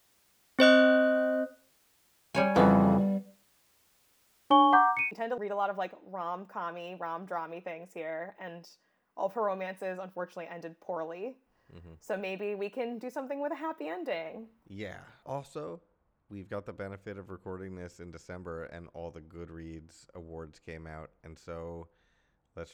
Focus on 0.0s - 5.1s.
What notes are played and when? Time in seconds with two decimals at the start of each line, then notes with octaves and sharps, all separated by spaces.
0.59 C4 C5 D#5 F#6
2.35 G3 C#5 G#5
2.56 F2 C#3 E3 G3 B3
4.50 D4 C#5 G#5 C#6 G7
4.73 F#5 A#5 D6 G6
4.97 C#7 D#7